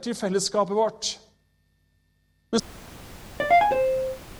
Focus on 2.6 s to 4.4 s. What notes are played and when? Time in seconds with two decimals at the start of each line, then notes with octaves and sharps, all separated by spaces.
3.40 D5
3.51 F5
3.61 G#5
3.72 C5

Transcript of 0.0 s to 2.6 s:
til fellesskapet vårt. Men